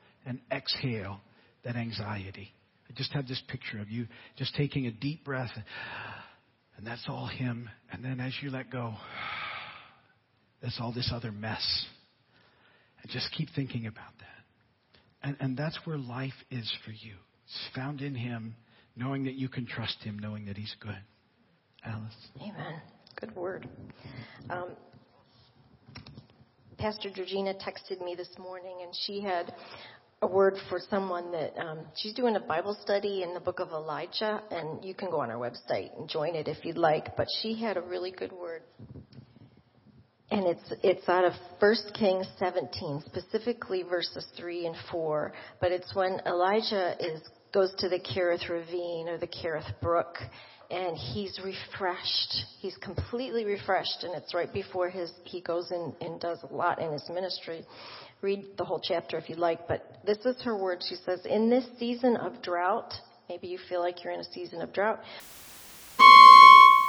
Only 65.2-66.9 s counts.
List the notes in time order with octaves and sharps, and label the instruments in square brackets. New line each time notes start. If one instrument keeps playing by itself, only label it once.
[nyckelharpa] C6 C#6